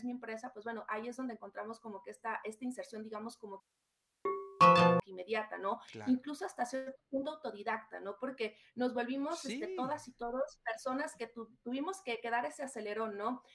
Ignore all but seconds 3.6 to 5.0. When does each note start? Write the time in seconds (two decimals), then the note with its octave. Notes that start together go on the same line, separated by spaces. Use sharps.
4.25 G4
4.61 F3 B4 E5 C#6
4.75 B2 F3 A5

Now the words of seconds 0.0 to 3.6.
mi empresa, pues bueno, ahí es donde encontramos como que esta, esta inserción, digamos, como